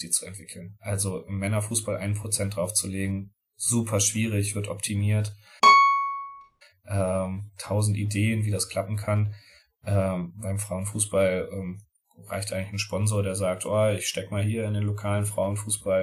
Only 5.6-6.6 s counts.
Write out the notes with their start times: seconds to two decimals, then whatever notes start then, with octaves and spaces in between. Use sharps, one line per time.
5.63 C#6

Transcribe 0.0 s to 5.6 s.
die zu entwickeln. Also im Männerfußball ein Prozent draufzulegen, super schwierig, wird optimiert